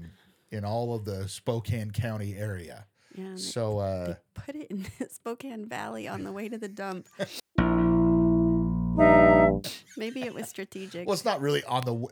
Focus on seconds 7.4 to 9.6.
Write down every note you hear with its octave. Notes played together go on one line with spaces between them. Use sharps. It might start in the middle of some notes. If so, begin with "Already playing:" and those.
A#1 E4
G2 D#4 E5 A#5